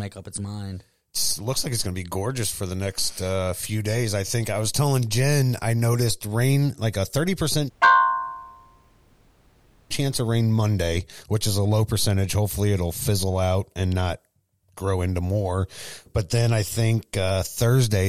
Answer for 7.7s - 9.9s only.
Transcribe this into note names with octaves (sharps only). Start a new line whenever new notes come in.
F5 A#5 C6 C#6 F#6 G6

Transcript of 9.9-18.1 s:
chance of rain Monday, which is a low percentage. Hopefully it'll fizzle out and not grow into more. But then I think uh, Thursday